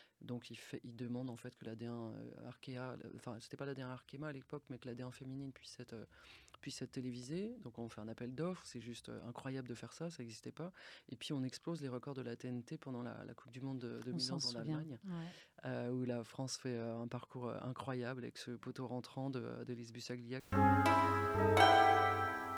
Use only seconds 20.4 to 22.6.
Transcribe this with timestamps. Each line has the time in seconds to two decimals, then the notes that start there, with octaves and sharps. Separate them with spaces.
20.52 G2 C4 C#4 G#4
20.86 E4
21.35 G2 D#4 A4
21.57 E4 G4 F#5 G5